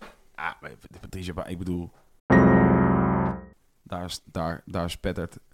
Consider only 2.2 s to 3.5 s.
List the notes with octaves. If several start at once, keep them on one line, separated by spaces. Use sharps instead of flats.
C2 F2 F#3 G#3 A#6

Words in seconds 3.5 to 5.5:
daar, is- daar, daar spettert